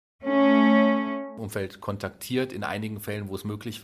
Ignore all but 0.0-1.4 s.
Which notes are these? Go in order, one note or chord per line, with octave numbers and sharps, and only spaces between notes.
A3 C#4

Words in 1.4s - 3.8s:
Umfeld kontaktiert in einigen Fällen, wo es möglich